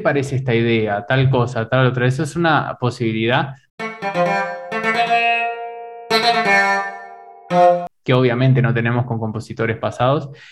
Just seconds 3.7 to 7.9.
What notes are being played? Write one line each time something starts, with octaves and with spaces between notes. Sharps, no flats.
A3
G3
F3
G3
A3
A3
A#3
A#3
A3
A#3
A3
G3
F3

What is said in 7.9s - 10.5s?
que obviamente no tenemos con compositores pasados.